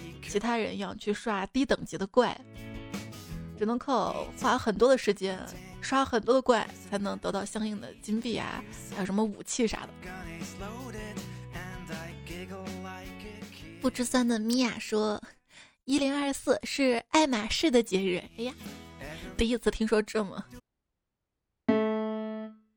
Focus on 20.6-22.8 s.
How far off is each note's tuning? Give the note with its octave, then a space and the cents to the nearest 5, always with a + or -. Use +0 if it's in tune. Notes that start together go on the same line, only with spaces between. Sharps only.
A3 -20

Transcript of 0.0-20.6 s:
其他人一样去刷低等级的怪，只能靠花很多的时间刷很多的怪，才能得到相应的金币啊，还有什么武器啥的。不知三的米娅说，一零二四是爱马仕的节日。哎呀，第一次听说这么